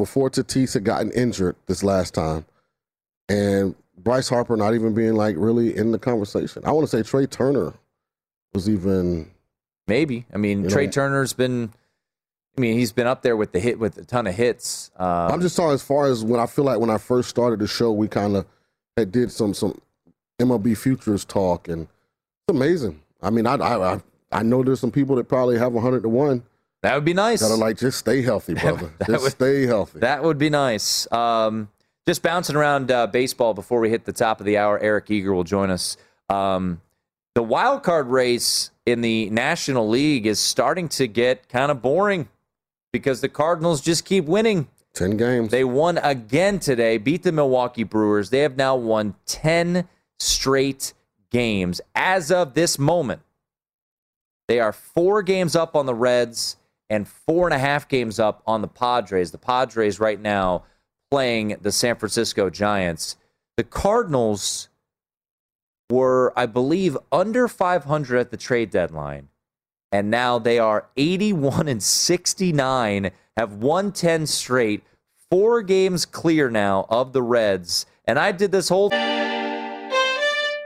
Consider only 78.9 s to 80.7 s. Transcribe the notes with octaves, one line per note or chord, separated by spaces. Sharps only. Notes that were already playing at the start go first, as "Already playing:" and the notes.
Already playing: A#3 D4 G4 D5
C5
D5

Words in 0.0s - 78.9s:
before Tatis had gotten injured this last time. And Bryce Harper not even being like really in the conversation. I want to say Trea Turner was even Maybe. I mean, Trea know- Turner's been. I mean, he's been up there with the hit with a ton of hits. Um, I'm just talking as far as when I feel like when I first started the show, we kind of did some some MLB futures talk, and it's amazing. I mean, I I I, I know there's some people that probably have 100 to one that would be nice. that are like, just stay healthy, brother. that just would- stay healthy. That would be nice. Um, just bouncing around uh, baseball before we hit the top of the hour. Eric Eager will join us. Um, the wild card race in the National League is starting to get kind of boring because the Cardinals just keep winning. 10 games. They won again today, beat the Milwaukee Brewers. They have now won 10 straight games as of this moment. They are four games up on the Reds and four and a half games up on the Padres. The Padres right now playing the San Francisco Giants. The Cardinals were, I believe, under 500 at the trade deadline. And now they are 81 and 69, have won 10 straight, four games clear now of the Reds. And I did this whole